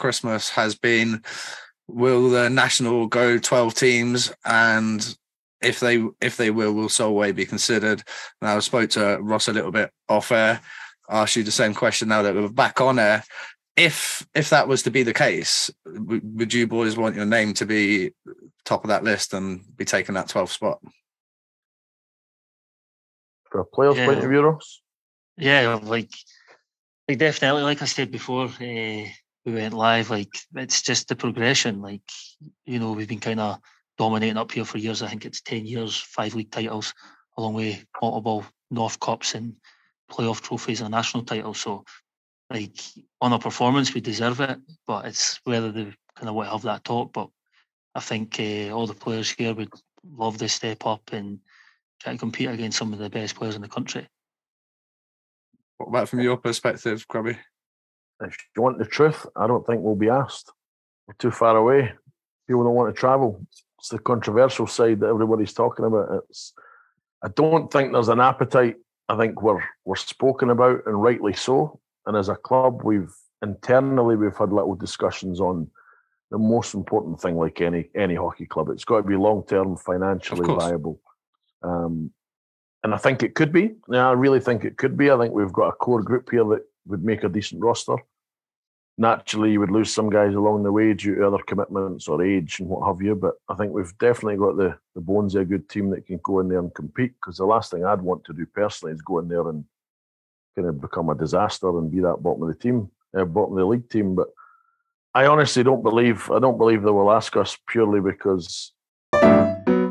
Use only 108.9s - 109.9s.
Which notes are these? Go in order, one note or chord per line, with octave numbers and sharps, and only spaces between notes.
D5
A1 G2 F#3 A3 D4 E5
F#3 B3